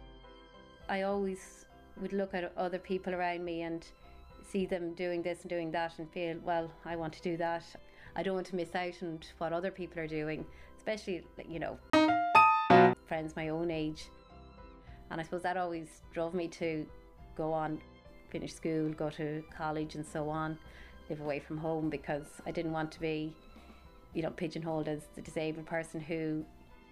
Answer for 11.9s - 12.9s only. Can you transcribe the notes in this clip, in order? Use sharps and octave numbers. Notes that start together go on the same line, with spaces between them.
D#4
F5
A5 D#6 D#7
B2 F#3 F4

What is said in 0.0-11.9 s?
I always would look at other people around me and see them doing this and doing that and feel, well, I want to do that. I don't want to miss out on what other people are doing, especially, you know,